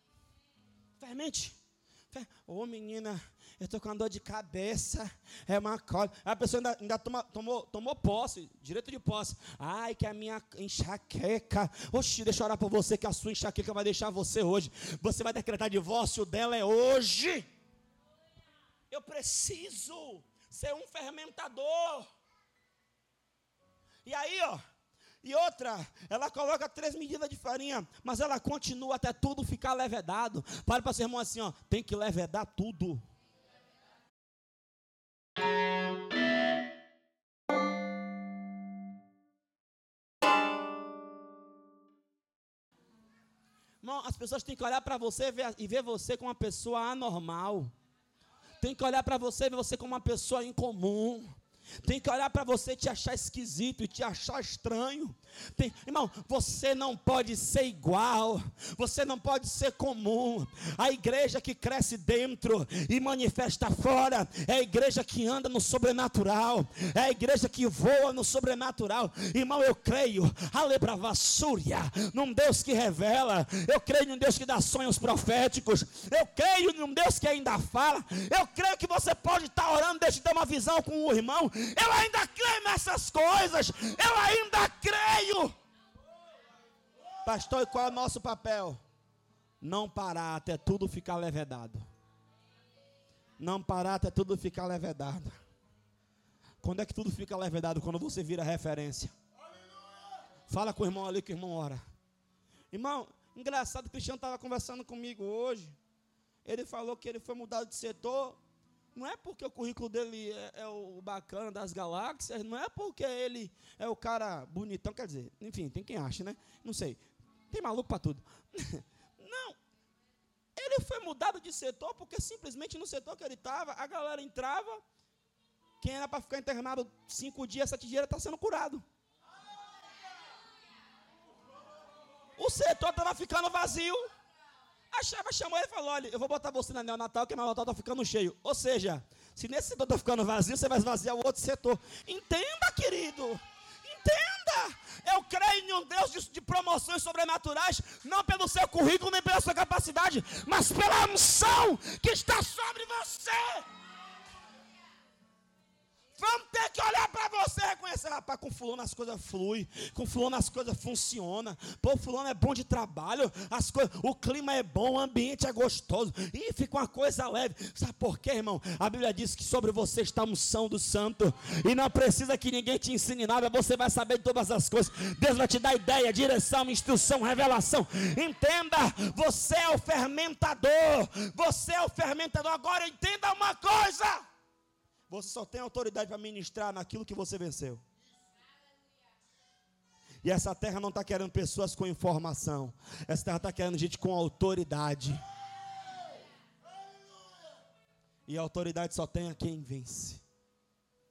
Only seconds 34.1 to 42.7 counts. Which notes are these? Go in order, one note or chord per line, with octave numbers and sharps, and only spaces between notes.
F#3 G#4 A#5
B3 E4 D5 E5
G3 D4 C5 F5 C7
G3 G#3 D4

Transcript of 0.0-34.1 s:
Fermente. Ô oh, menina, eu estou com dor de cabeça. É uma cola. A pessoa ainda, ainda toma, tomou, tomou posse, direito de posse. Ai, que a minha enxaqueca. Oxi, deixa eu orar por você, que a sua enxaqueca vai deixar você hoje. Você vai decretar divórcio dela é hoje. Eu preciso ser um fermentador. E aí, ó. E outra, ela coloca três medidas de farinha, mas ela continua até tudo ficar levedado. Para para seu irmão assim, ó, tem que levedar tudo.